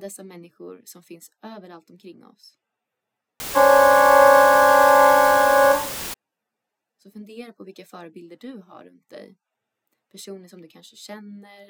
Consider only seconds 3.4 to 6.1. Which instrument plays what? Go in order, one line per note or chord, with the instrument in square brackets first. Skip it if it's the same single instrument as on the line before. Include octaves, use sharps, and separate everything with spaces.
[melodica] C#4 D4 C5 C#5